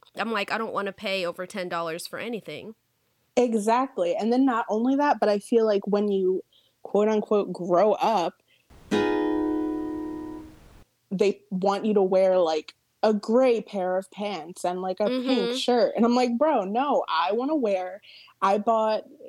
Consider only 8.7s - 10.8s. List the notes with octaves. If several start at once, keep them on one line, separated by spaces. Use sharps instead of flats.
B3 D#4 F4 G#4